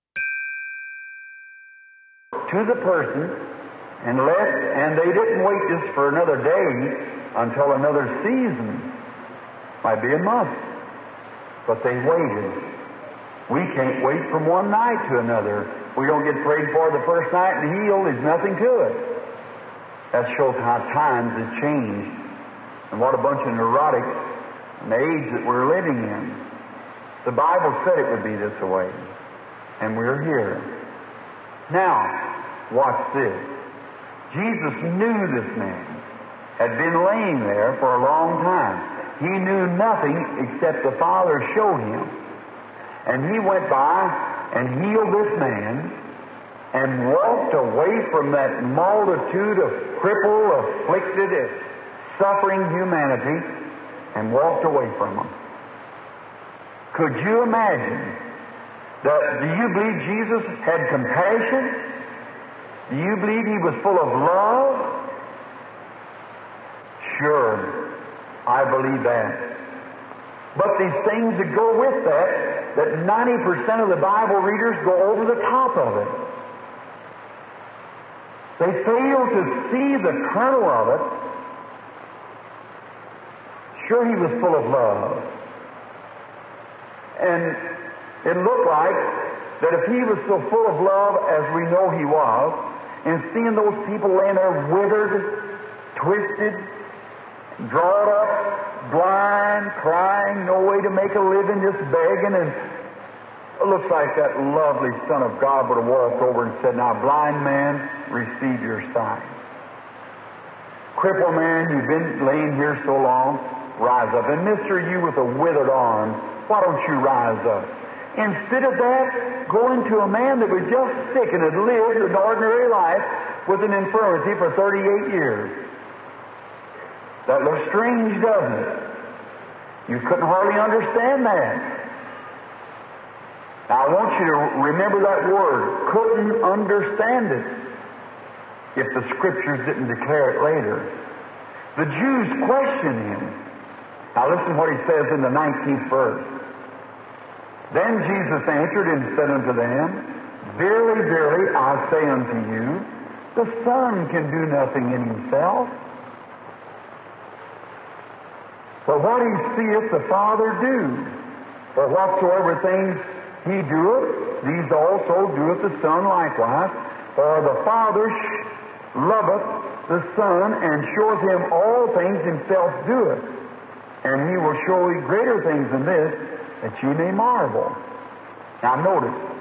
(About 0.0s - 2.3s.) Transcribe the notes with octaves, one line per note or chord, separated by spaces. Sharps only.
G6 D7 D#7